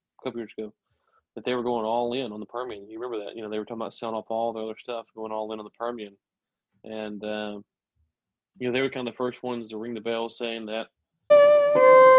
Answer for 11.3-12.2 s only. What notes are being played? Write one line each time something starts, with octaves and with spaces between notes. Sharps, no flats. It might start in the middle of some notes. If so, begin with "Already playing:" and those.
Already playing: D5
C5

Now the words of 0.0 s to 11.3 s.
a couple years ago, that they were going all in on the Permian. You remember that? You know, they were talking about selling off all their other stuff, going all in on the Permian, and uh, you know they were kind of the first ones to ring the bell, saying that